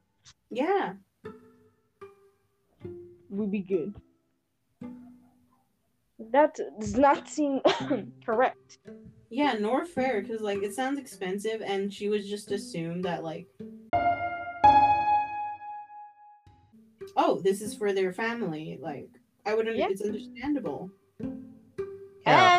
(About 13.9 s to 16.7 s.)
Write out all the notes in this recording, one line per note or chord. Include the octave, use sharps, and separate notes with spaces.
F5
G#5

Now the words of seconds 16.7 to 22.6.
oh, this is for their family. Like, I wouldn't. Yeah. It's understandable. Yeah.